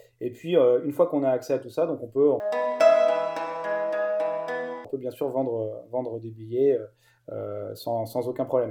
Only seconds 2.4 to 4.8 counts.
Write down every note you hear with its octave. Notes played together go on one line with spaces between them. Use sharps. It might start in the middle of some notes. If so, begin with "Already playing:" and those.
Already playing: G#3
B3
G#3 E5
E3
E3
G#3
G#3
E3
B3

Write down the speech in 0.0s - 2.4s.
Et puis, euh, une fois qu'on a accès à tout ça, donc on peut, on